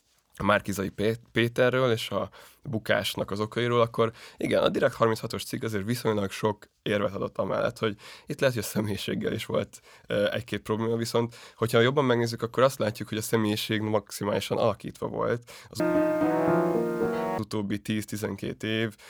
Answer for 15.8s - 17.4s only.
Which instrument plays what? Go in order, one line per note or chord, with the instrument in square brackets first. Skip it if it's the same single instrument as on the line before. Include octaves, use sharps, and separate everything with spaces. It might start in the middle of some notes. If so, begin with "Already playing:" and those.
Already playing: [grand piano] F3 D#4
D#4
[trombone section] E3 F#3 [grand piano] D#4
[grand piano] F3
A#3
[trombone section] E3 F#3 [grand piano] A#3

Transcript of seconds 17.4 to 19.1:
utóbbi 10-12 év,